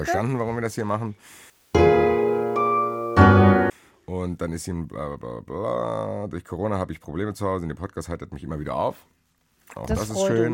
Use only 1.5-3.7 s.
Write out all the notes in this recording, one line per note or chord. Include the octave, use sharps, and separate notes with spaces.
A#2 G#4 B4
D6
G2 B3 C#4 F#4 B4